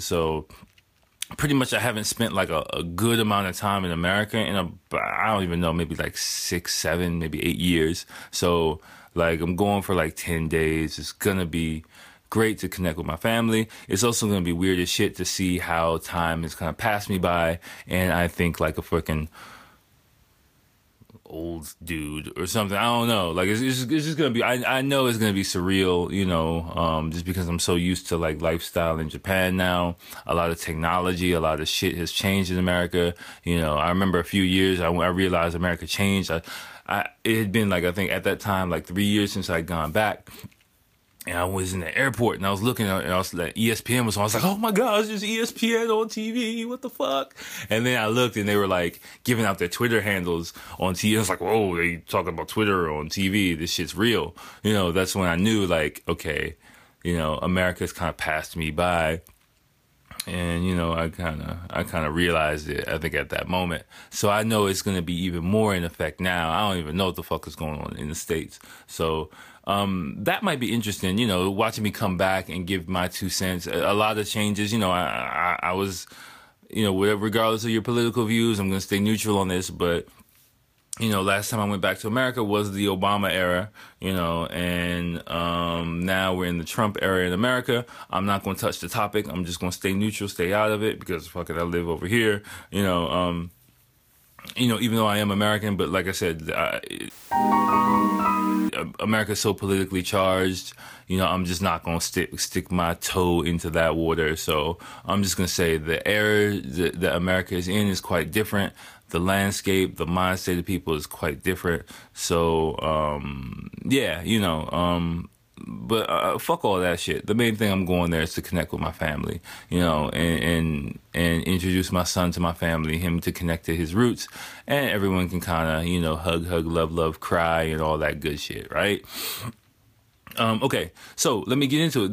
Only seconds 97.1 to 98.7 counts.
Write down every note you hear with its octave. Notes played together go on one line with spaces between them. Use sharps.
B2 G#3 D#4 G4 B4 G5 A#5
A#5 C#6
D#6
A#5 C#6
B5
G3 A#3 D#4 A#5 C#6
E6
B5 D#6